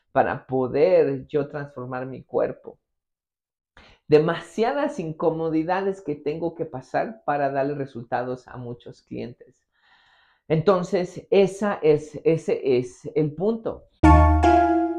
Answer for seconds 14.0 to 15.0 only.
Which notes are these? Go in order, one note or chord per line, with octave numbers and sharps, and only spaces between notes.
D#2 D#4 F5 A5 C#6
E4 F4 F5 G#5